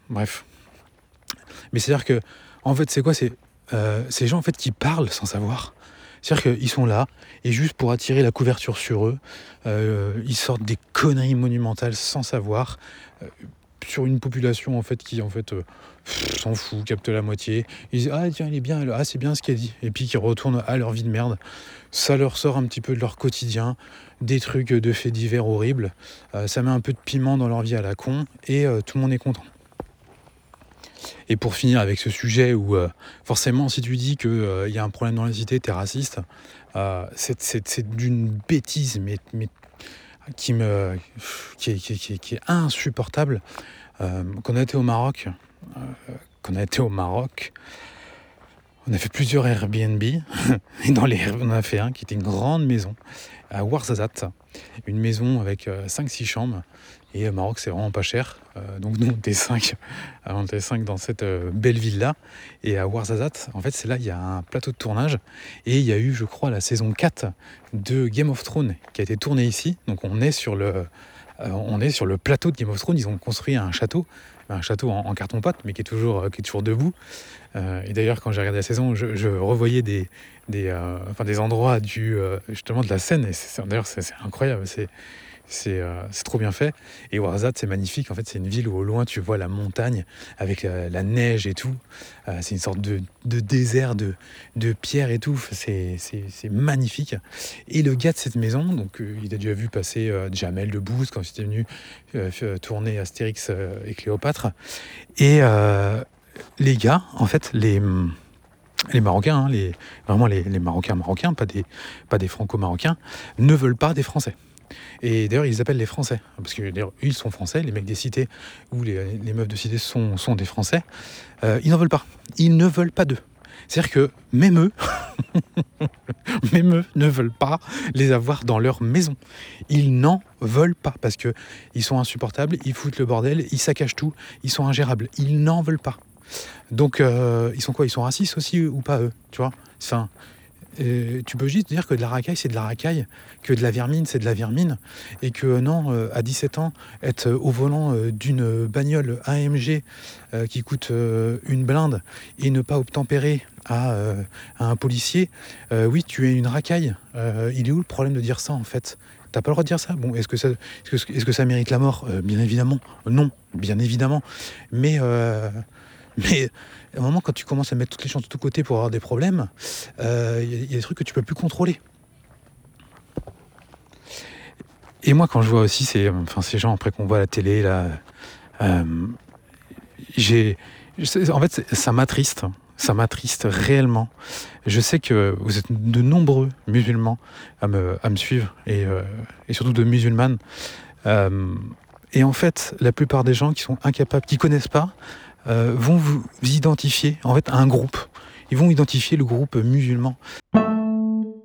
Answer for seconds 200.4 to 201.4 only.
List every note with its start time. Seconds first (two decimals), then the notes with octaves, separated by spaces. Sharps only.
200.55 A3 E5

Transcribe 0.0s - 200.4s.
Bref. Mais c'est-à-dire que, en fait, c'est quoi? C'est euh, ces gens en fait qui parlent sans savoir. C'est-à-dire qu'ils sont là, et juste pour attirer la couverture sur eux, euh, ils sortent des conneries monumentales sans savoir, euh, sur une population en fait qui en fait s'en fout, capte la moitié. Ils disent Ah tiens, il est bien, ah c'est bien ce qu'elle dit. Et puis qui retournent à leur vie de merde. Ça leur sort un petit peu de leur quotidien, des trucs de faits divers horribles. ça met un peu de piment dans leur vie à la con, et tout le monde est content. Et pour finir avec ce sujet où euh, forcément si tu dis qu'il euh, y a un problème dans la cité, t'es raciste, euh, c'est d'une bêtise mais, mais, qui, me, qui, est, qui, qui est insupportable. qu'on a été au Maroc, qu'on a été au Maroc, on a fait plusieurs Airbnb, et dans les on en a fait un qui était une grande maison à Ouarzazate, une maison avec 5-6 chambres, et Maroc, c'est vraiment pas cher. Euh, donc nous, on était 5, on était 5 dans cette euh, belle ville-là. Et à Ouarzazate, en fait, c'est là, il y a un plateau de tournage. Et il y a eu, je crois, la saison 4 de Game of Thrones qui a été tournée ici. Donc on est sur le, euh, on est sur le plateau de Game of Thrones. Ils ont construit un château, un château en, carton-pâte, mais qui est toujours, qui est toujours debout. et d'ailleurs, quand j'ai regardé la saison, je, revoyais des, des, enfin, des endroits du, justement de la scène. Et d'ailleurs, c'est incroyable. C'est euh, c'est trop bien fait. Et Ouarzazate, c'est magnifique. En fait, c'est une ville où au loin, tu vois la montagne avec la, neige et tout. Euh, c'est une sorte de, désert de, de pierre et tout. C'est magnifique. Et le gars de cette maison, donc, euh, il a déjà vu passer Jamel Debbouze quand il était venu tourner Astérix et Cléopâtre. Et les gars, en fait, les Marocains, hein, vraiment les, Marocains marocains, pas des, pas des Franco-Marocains, ne veulent pas des Français. Et d'ailleurs, ils appellent les Français, parce que ils sont Français, les mecs des cités ou les, meufs de cité sont, des Français. Euh, ils n'en veulent pas. Ils ne veulent pas d'eux. C'est-à-dire que même eux, même eux ne veulent pas les avoir dans leur maison. Ils n'en veulent pas parce que ils sont insupportables, ils foutent le bordel, ils saccagent tout, ils sont ingérables. Ils n'en veulent pas. Donc euh, ils sont quoi? Ils sont racistes aussi ou pas eux? Tu vois? Tu peux juste dire que de la racaille, c'est de la racaille, que de la vermine, c'est de la vermine, et que non, euh, à 17 ans, être au volant euh, d'une bagnole AMG euh, qui coûte une blinde et ne pas obtempérer à, un policier, oui, tu es une racaille. il est où le problème de dire ça en fait? T'as pas le droit de dire ça? Bon, est-ce que ça, est-ce que, ça mérite la mort? Bien évidemment. Non, bien évidemment. Mais mais à un moment, quand tu commences à mettre toutes les chances de tous côtés pour avoir des problèmes, il euh, y, a des trucs que tu peux plus contrôler. Et moi, quand je vois aussi ces, enfin, ces gens après qu'on voit la télé, là, euh, j'ai, en fait, ça m'attriste. Ça m'attriste réellement. Je sais que vous êtes de nombreux musulmans à me, à me suivre et, euh, et surtout de musulmanes. et en fait, la plupart des gens qui sont incapables, qui connaissent pas, euh, vont vous identifier en fait à un groupe. Ils vont identifier le groupe musulman